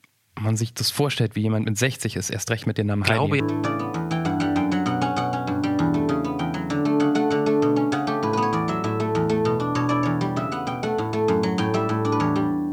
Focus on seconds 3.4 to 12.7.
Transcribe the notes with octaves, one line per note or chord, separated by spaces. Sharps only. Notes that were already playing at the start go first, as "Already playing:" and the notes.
Already playing: A2 E3 D4
A3
C#3 D5
B3
E2
E3 G5
G2 F#5
G3 F#5
F#2 G5
F#3 F#5
B2 F#5
C#4 F#5
B2 F#5
C#4
G2
G3
E2
A3
C#3
B3
E2 G5
F#3
D3
A3
C#3 F#5
A3 F#5
D3 F#5
A3
B2
C#4
C#3 F#5
A3 G4
A2 B4
B3 B4
C#5
E2 D5
F#3 E5
A2 E5
A3
E2
A3
B2
D4
B2 C#5
E4 D5
E2 C#5
G3
C#3 E5
B3 F#5
B2 G5
A3 F#5
A2
A3
F#2
F#3
A2 G5
G3 E5
A2
D4
B4
E2 C#5
G3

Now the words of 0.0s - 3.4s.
man sich das vorstellt, wie jemand mit 60 ist, erst recht mit dem Namen Ich glaube Heidi.